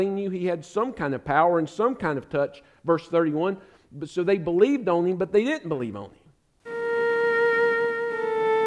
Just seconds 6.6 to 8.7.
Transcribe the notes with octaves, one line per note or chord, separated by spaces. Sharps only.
A#4
A4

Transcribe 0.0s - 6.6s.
They knew he had some kind of power and some kind of touch, verse 31. But, so they believed on him, but they didn't believe on him.